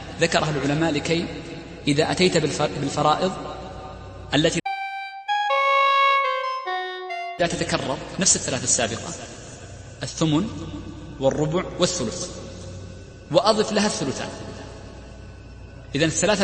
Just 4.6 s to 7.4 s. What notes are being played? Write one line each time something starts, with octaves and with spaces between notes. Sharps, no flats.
G5
G#5
C#5
C5
C6
F#4
F5